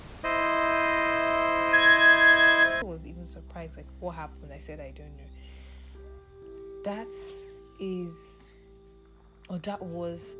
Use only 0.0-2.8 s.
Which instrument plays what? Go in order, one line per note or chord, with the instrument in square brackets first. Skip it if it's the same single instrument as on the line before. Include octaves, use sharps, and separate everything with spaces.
[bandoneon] E4 C5 D#5
[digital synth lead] G#6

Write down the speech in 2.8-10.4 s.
was even surprised, like, what happened? I said, I don't know. That is, or that was